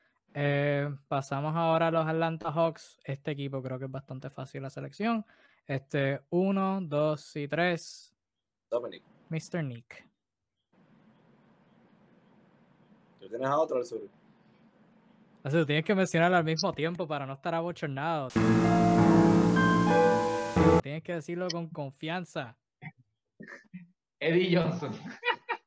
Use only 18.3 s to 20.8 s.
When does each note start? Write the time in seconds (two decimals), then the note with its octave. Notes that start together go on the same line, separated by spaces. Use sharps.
18.36 A#1 A2
18.64 F5
18.98 A1 G#2
19.56 C6 G6
19.87 B4 D5 G#5
20.56 F2 D#3 E3 B3 A4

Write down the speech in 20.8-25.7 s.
Tienes que decirlo con confianza. Eddie Johnson.